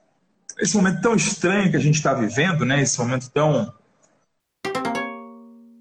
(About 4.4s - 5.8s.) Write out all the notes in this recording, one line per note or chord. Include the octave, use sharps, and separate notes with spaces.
G4
C4
A#3
C#5